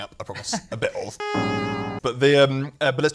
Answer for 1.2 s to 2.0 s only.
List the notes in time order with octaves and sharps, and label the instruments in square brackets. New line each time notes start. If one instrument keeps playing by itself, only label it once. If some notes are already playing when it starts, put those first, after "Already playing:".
Already playing: [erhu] G#4
[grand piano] A#1 G#2 G3 C#4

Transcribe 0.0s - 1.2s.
up, I promise. a bit of,